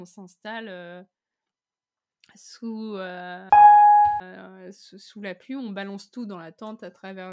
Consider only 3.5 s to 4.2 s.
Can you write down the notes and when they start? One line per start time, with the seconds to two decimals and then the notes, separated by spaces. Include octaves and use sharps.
3.52 G#5